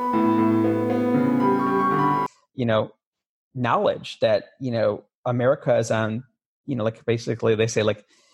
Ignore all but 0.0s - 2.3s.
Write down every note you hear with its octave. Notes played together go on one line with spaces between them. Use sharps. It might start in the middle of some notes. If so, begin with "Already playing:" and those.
Already playing: B3 B5
A2
A2
B3
B3
C#3
G3 B5
C#6
G3
C#6
D3
B5